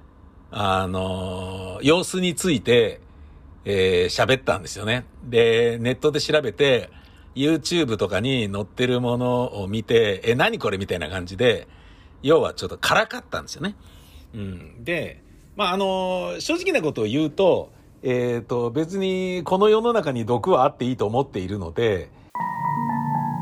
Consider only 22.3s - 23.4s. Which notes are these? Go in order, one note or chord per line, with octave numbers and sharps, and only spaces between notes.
B5
F3 A#5
D3
B5
A#3
A5
D3
F3 G#5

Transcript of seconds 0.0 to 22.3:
あのー様子について、えー喋ったんですよね。で、ネットで調べて、YouTube とかに載ってるものを見て、え、何これみたいな感じで、要はちょっとからかったんですよね。うん。で、まあ、あの、正直なことを言うと、えっ、と、別にこの世の中に毒はあっていいと思っているので、